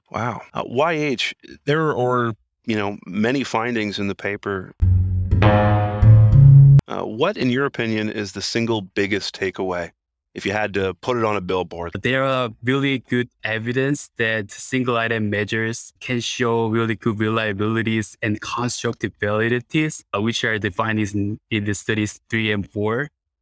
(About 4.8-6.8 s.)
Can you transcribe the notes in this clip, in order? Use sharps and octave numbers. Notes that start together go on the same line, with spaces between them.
F#2
F#2
G#2
A2
C#3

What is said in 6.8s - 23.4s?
Uh, what, in your opinion, is the single biggest takeaway if you had to put it on a billboard? There are really good evidence that single item measures can show really good reliabilities and constructive validities, uh, which are defined in, in the studies three and four.